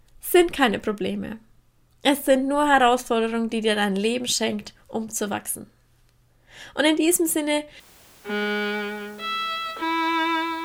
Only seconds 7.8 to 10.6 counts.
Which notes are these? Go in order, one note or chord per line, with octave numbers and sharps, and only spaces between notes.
G#3
E5
E4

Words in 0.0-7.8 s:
sind keine Probleme. Es sind nur Herausforderungen, die dir dein Leben schenkt, um zu wachsen. Und in diesem Sinne